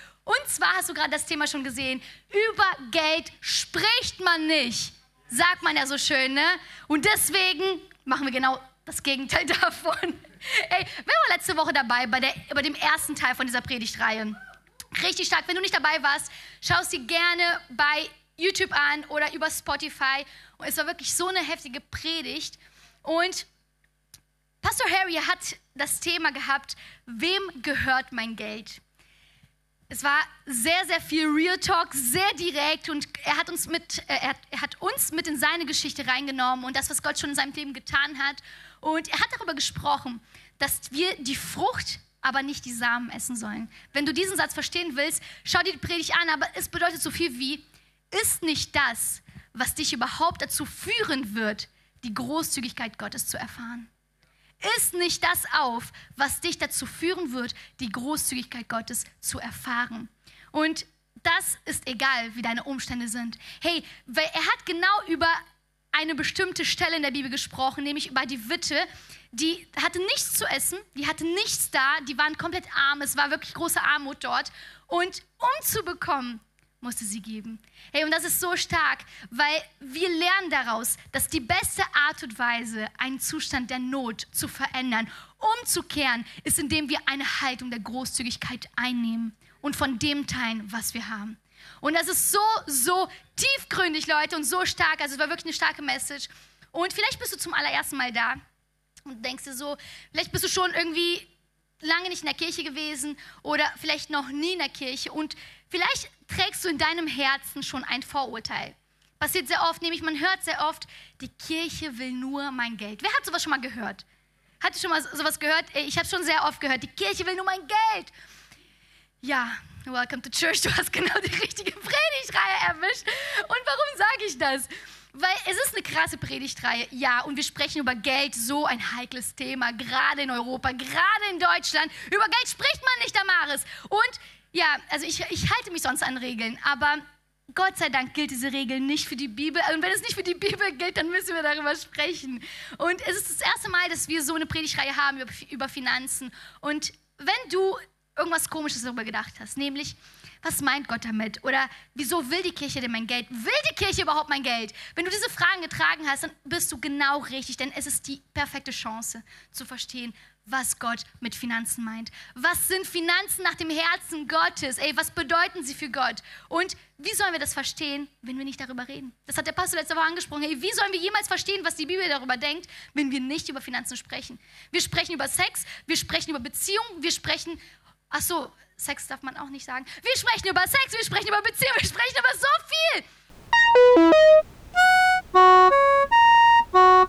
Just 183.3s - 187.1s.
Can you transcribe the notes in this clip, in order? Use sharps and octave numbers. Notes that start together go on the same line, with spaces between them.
A#5
B4
E4
D#5
F#5
F#4
C#5
A#5
F#4